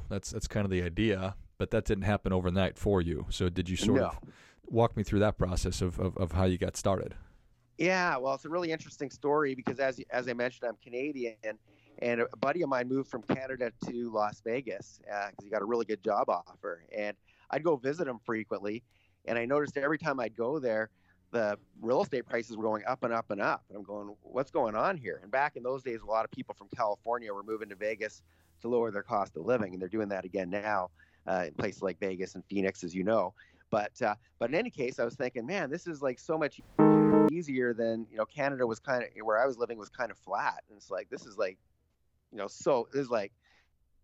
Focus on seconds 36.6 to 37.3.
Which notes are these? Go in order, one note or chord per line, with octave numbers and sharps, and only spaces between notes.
D#3 G#3 D#4 A4
D#3 G#3 D#4 A4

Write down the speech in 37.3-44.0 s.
easier than you know. Canada was kind of where I was living was kind of flat, and it's like this is like, you know, so this is like